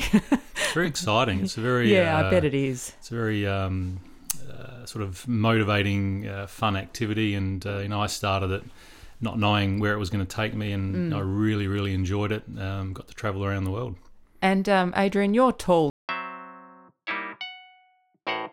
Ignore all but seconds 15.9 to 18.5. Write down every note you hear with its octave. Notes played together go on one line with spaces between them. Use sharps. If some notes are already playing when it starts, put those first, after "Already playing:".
F#3 C4 E5
G3 A#3 D#4 E4 C#5
F#5
A1 A2 A#4 C5 C#5 F#5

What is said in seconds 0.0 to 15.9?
it's very exciting. It's a very yeah, I uh, bet it is. It's a very um, uh, sort of motivating, fun activity, and you know I started it not knowing where it was going to take me, and I really, really enjoyed it. Um, got to travel around the world. And um, Adrian, you're tall.